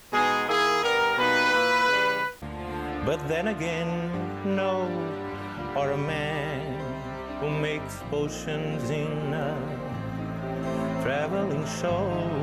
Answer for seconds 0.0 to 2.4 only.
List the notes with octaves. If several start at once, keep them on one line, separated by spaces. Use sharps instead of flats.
B2 G#3 B3 D#4 G#4
D#3 A#3 E4 G#4
G2 G3 B3 A#4
B2 G3 A#3 D#4 B4
A#2 A#3 E4
C#3 E3 G3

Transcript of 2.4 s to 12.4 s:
but then again, no, or a man who makes potions in a traveling show.